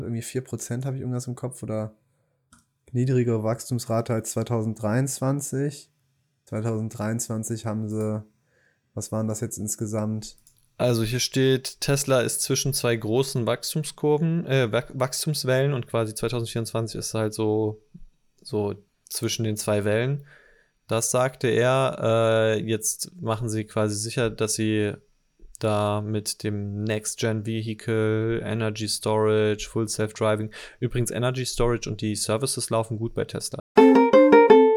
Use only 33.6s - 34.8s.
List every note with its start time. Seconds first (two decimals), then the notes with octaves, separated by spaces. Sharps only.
33.77 C4 A4
33.95 A#4
34.13 D4 C5
34.32 A#4
34.49 C4 A4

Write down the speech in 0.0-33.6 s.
Irgendwie 4% habe ich irgendwas im Kopf oder niedrigere Wachstumsrate als 2023. 2023 haben sie, was waren das jetzt insgesamt? Also hier steht, Tesla ist zwischen zwei großen Wachstumskurven, äh, Wachstumswellen und quasi 2024 ist halt so, so zwischen den zwei Wellen. Das sagte er. Äh, jetzt machen sie quasi sicher, dass sie da mit dem Next-Gen Vehicle, Energy Storage, Full Self-Driving. Übrigens, Energy Storage und die Services laufen gut bei Tesla.